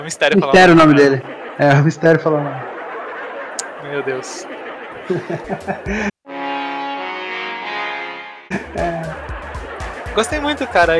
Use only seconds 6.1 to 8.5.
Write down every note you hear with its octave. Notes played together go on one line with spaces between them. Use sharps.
F#2 C#3 F3 C#4
G#2 F#3
A#3
F2 C#3 F3 G#3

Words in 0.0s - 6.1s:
É um mistério. falar Mistério o nome nome. dele. É, o mistério falou o nome. Meu Deus.